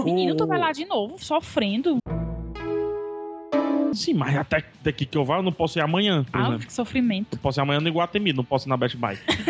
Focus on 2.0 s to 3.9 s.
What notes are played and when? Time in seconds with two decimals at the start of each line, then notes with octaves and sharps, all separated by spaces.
2.06 A#1 A#2 E3
2.55 E4 G#4
3.52 C#4 D#4 E4 A4 C5 D5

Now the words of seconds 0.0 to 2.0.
Menino, tu vai lá de novo, sofrendo.